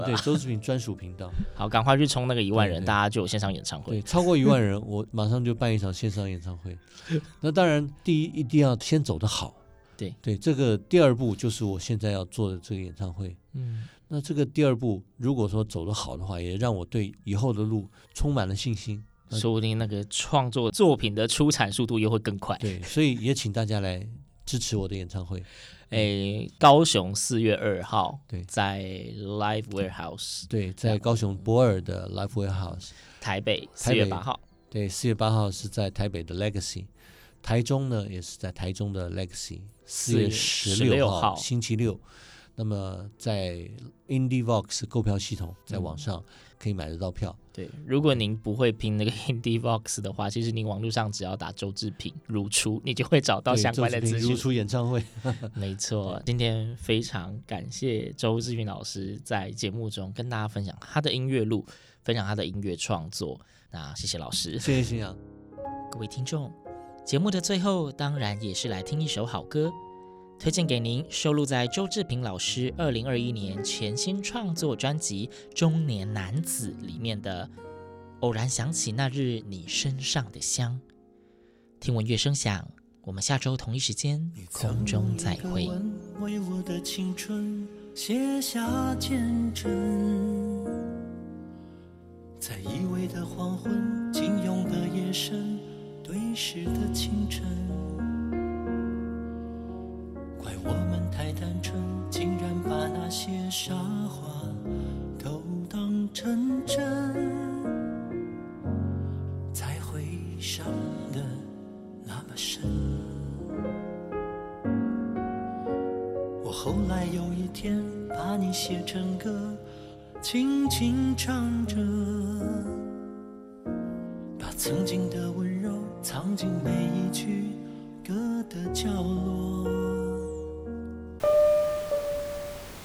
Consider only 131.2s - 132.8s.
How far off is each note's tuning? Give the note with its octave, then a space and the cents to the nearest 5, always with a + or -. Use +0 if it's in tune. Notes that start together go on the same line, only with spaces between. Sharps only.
D5 +30
D5 -20